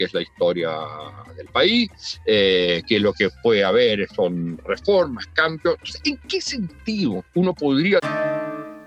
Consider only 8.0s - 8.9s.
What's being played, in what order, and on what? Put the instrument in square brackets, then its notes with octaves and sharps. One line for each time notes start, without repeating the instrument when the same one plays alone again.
[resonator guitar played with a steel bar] D3 D#3 A3 D4 D#4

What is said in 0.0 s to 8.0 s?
es la historia del país, eh, que lo que puede haber son reformas, cambios. ¿En qué sentido uno podría